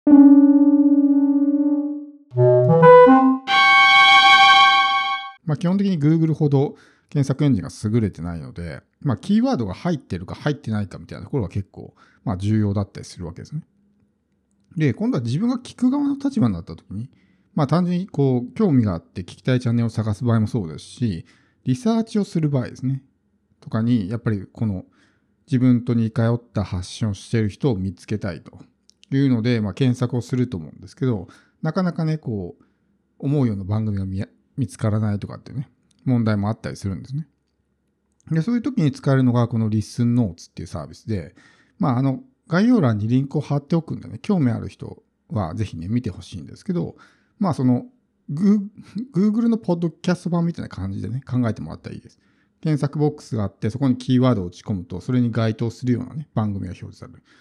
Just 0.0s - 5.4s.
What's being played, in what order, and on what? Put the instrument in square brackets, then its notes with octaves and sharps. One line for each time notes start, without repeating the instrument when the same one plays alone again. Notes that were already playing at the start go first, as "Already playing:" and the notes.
[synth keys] C#4 D4
[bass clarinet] B2
E3
B4
C4
[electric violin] G5 C#6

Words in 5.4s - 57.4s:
まあ、基本的に Google ほど 検索エンジンが優れてないので、まあ、キーワードが入ってるか入ってないかみたいなところが結構、まあ、重要だったりするわけですね。で、今度は自分が聞く側の立場になった時に、まあ単純にこう、興味があって聞きたいチャンネルを探す場合もそうですし、リサーチをする場合ですね。とかに、やっぱりこの自分と似通った発信をしている人を見つけたいというので、まあ、検索をすると思うんですけど、なかなかね、こう、思うような番組が見つからないとかってね、問題もあったりするんですね。で、そういう時に使えるのがこの Listen Notes っていうサービスで、まあ、あの、概要欄にリンクを貼っておくんでね、興味ある人はぜひね、見てほしいんですけど、まあ、その、Google のポッドキャスト版みたいな感じでね、考えてもらったらいいです。検索ボックスがあって、そこにキーワードを打ち込むと、それに該当するようなね、番組が表示される。